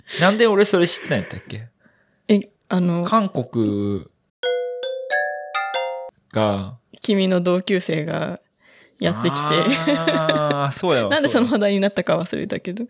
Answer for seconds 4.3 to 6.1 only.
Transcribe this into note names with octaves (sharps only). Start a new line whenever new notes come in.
B4 F5
C5
D5 F#5 G#6 A6
G5 D#6 F6 A6 C7 E7
C5 F5 A#5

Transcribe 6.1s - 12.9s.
が、君の同級生がやってきて。ああ、 そうやわ。なんでその話題になったか忘れたけど。